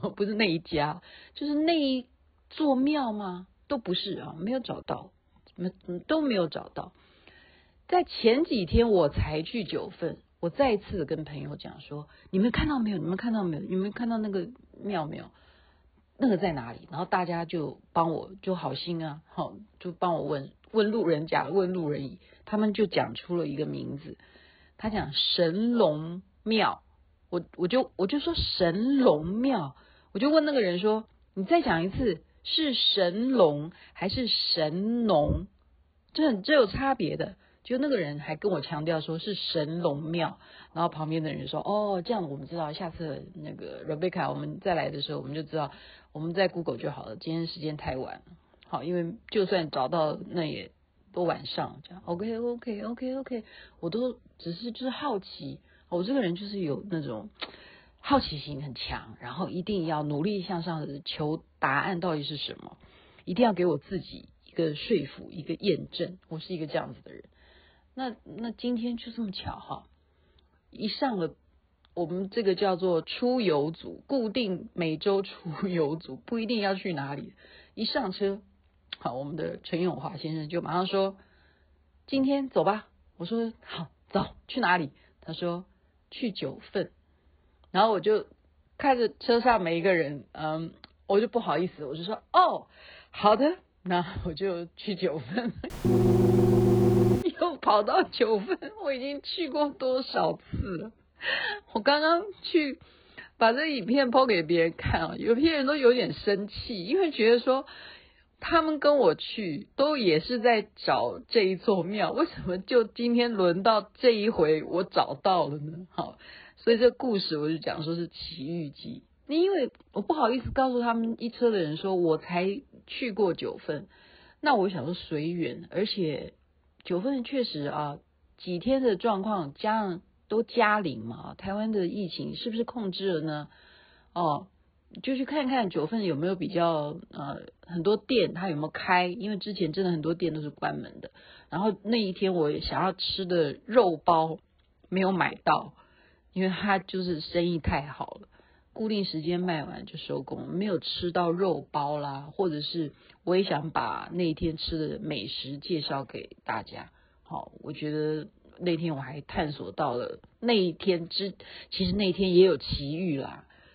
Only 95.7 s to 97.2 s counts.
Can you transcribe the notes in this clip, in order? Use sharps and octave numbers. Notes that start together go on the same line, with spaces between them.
A#2 G3 B3 F4 F#4